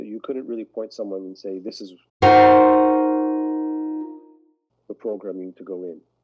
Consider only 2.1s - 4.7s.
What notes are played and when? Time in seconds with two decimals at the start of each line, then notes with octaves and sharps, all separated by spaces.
2.22 D#4 F4 F#4 A#4 C5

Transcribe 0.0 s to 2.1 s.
You couldn't really point someone and say this is